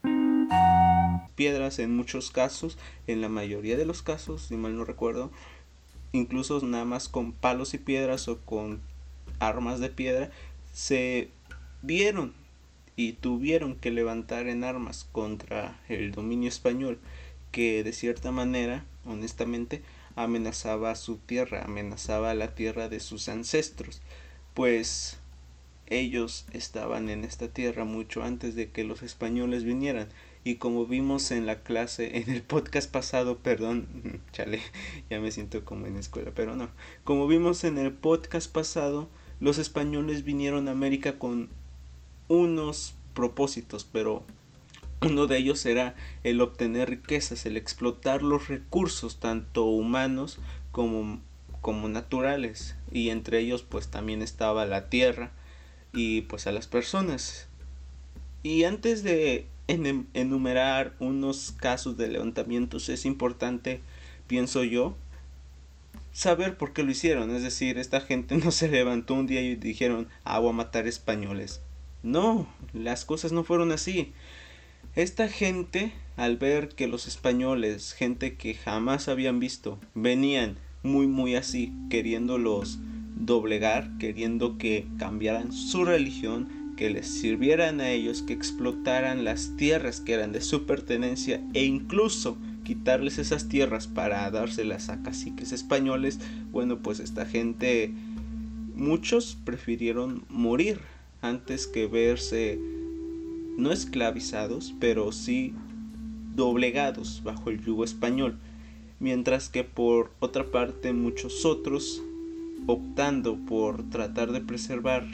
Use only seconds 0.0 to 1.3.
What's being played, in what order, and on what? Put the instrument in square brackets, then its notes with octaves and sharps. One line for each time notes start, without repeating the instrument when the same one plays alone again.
[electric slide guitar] C4 D#4
[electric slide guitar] F2 A#5 [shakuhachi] F#5